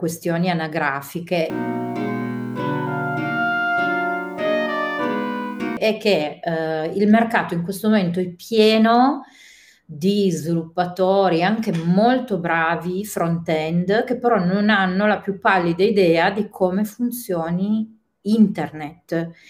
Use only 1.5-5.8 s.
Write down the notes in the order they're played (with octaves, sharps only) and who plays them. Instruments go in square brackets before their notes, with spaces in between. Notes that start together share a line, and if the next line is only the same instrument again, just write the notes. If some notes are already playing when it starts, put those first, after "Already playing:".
Already playing: [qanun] B2 F#3 A#3 D#4
B2 G#3 D#4
[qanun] D3 F#3 D4 [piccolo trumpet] B4
[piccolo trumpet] F5
[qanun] A#3 D#4 F#4 [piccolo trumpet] F5
[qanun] F#3 D4 F4
[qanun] F#3 A#3 D4 G#4 [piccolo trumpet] D#5
[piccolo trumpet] D5
[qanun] G#3 B3 D#4 [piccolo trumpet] B4
[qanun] A#3 D#4 F#4